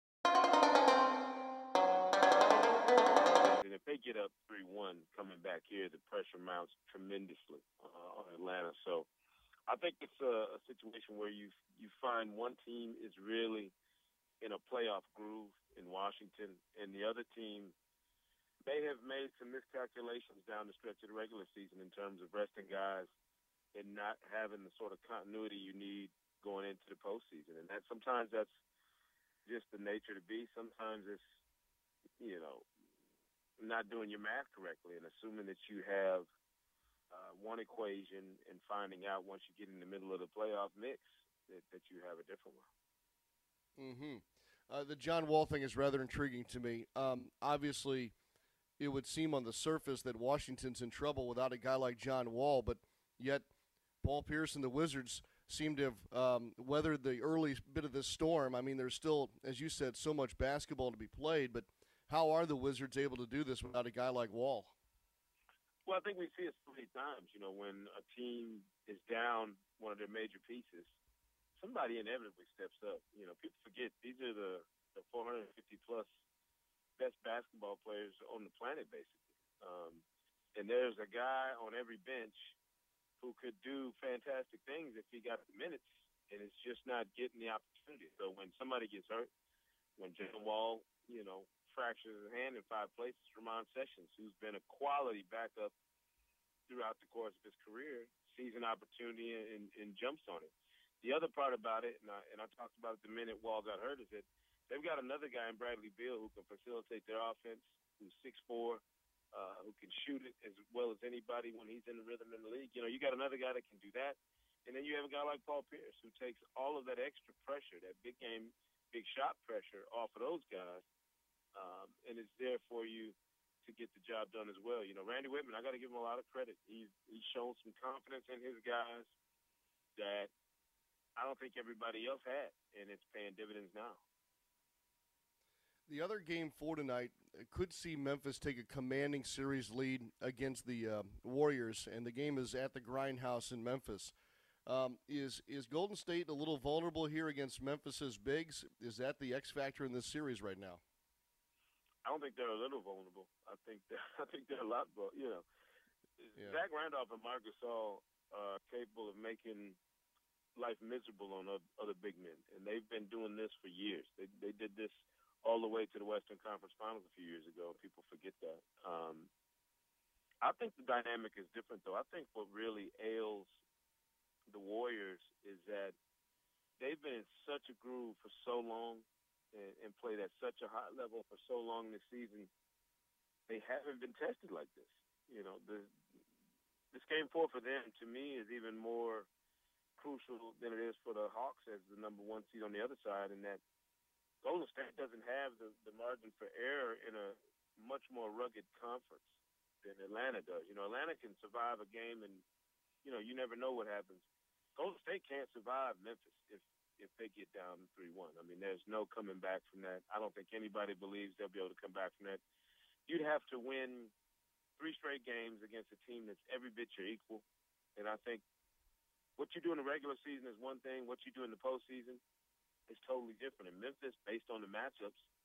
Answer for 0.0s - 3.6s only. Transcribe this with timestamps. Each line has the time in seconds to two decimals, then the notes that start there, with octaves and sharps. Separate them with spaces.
0.25 F4
0.35 F#4
0.44 F4
0.53 D#4
0.63 D4
0.75 C#4
0.88 C4
1.75 F#3
2.13 G3
2.23 F#3
2.32 G3
2.41 G#3
2.50 A3
2.63 A#3
2.88 B3
2.98 A3
3.06 F#3
3.16 G3
3.26 F3
3.35 F#3
3.45 G3